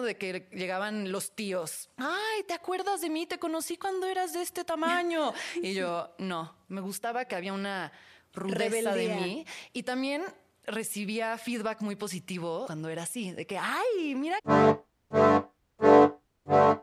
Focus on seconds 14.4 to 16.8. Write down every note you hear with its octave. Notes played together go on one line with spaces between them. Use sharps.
G2 D3 A3
G2 D3 A3
G2 D3 A3
G2 D3 A3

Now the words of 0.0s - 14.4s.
De que llegaban los tíos. Ay, ¿te acuerdas de mí? Te conocí cuando eras de este tamaño. y yo, no, me gustaba que había una rudeza Rebeldía. de mí. Y también recibía feedback muy positivo cuando era así, de que, ay, mira